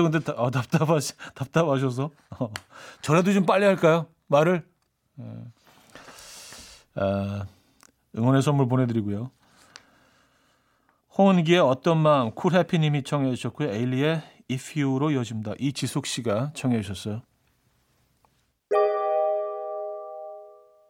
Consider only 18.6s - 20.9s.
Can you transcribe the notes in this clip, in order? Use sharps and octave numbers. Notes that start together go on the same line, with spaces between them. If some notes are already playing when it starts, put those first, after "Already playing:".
G#4 B4 D#5 G5 D6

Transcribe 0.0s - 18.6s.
근데 다, 어, 답답하, 답답하셔서. 어, 저라도 좀 빨리 할까요? 말을. 예. 아, 응원의 선물 보내드리고요. 홍은기의 어떤 마음, 쿨해피님이 청해 주셨고요. 에일리의 If You로 이어집니다. 이지숙 씨가 청해 주셨어요.